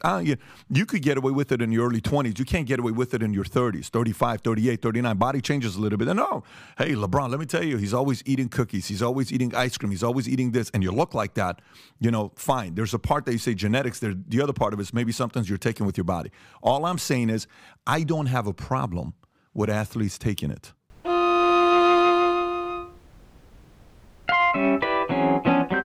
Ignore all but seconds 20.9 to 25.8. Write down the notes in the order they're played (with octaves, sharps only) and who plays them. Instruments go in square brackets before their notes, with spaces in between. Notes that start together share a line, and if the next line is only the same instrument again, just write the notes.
[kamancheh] F4 D#6
[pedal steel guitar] F5 C6
G3 C#4 E5
E4 G4 B4 D5
E3 F#3 C4 C#4 G#4
E3 F3 B3 C#4 D4
F#3 G3 C4 G6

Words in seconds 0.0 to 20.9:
Uh, you, you could get away with it in your early 20s. You can't get away with it in your 30s, 35, 38, 39. Body changes a little bit. And no, hey, LeBron, let me tell you, he's always eating cookies. He's always eating ice cream. He's always eating this. And you look like that, you know, fine. There's a part that you say genetics. There, the other part of it is maybe something you're taking with your body. All I'm saying is I don't have a problem with athletes taking it.